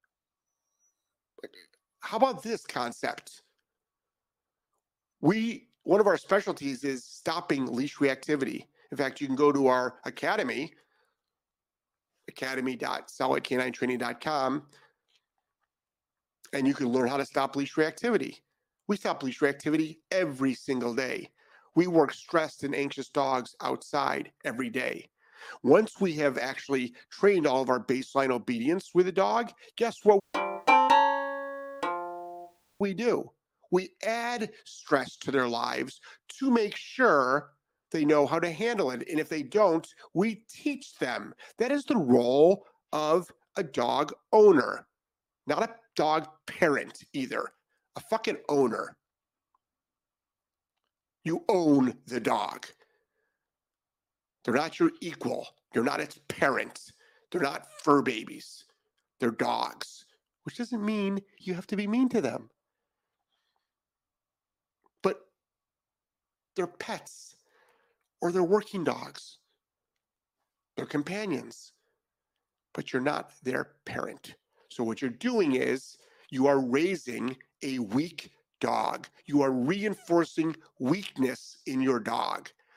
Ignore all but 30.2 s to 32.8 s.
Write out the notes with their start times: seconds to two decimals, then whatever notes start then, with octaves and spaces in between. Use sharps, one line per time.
30.34 F3 G3
30.67 C4 G5 A5
30.90 C#4 A5 A#5
31.83 F3